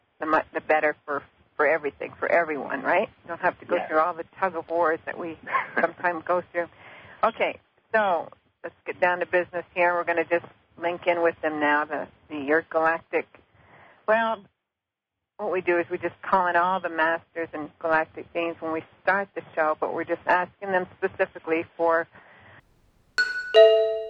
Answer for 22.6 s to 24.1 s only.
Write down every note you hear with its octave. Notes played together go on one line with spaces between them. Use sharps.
F#6
A4 E5